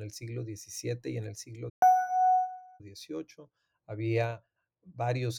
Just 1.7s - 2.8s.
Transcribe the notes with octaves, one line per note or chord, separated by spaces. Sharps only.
F#5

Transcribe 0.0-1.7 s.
el siglo XVII y en el siglo